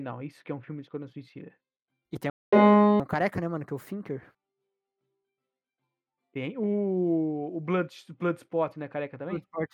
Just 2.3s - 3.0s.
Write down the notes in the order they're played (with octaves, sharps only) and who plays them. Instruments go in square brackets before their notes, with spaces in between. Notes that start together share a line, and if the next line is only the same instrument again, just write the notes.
[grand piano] G#3